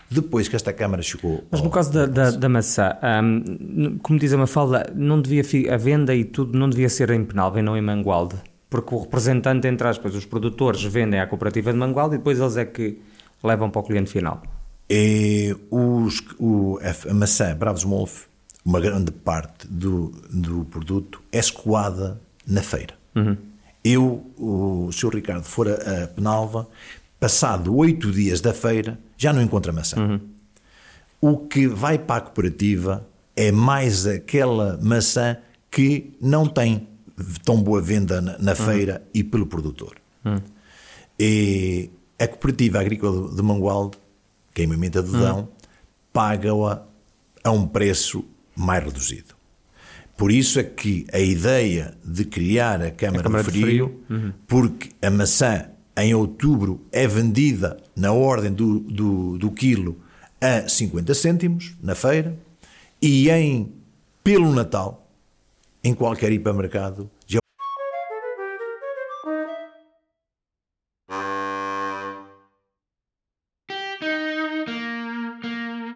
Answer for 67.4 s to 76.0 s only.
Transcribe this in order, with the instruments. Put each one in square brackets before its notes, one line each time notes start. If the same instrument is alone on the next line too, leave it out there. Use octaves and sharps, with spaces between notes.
[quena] C#6
C#5
F5
A4
B4
G4
A#4
C#5
C5
D6
D#4
E5
[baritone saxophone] G2
[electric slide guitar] G4
D#4
A#3
A#3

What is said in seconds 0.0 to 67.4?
depois que esta Câmara chegou. Mas ao- no caso da, da, da maçã, hum, como diz a Mafalda, não devia, a venda e tudo não devia ser em Penalva e não em Mangualde. Porque o representante, entre aspas, os produtores vendem à cooperativa de Mangualde e depois eles é que levam para o cliente final. É, os, o, a, maçã Bravos Molf, uma grande parte do, do produto é escoada na feira. Eu, o Sr. Ricardo, for a, a Penalva, passado oito dias da feira, já não encontra maçã. O que vai para a cooperativa é mais aquela maçã que não tem tão boa venda na, na feira e pelo produtor. E a cooperativa agrícola de Mangualde, que é a Mimenta do Dão, paga-a a um preço mais reduzido. Por isso é que a ideia de criar a Câmara, Câmara de de Frio, porque a maçã em outubro é vendida na ordem do, do, do quilo a 50 cêntimos na feira e em pelo Natal, em qualquer hipermercado, já